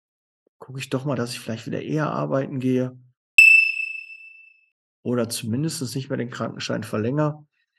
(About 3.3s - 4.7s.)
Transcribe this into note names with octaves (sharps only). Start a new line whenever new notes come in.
E7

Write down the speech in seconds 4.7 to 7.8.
oder zumindest nicht mehr den Krankenschein verlängere.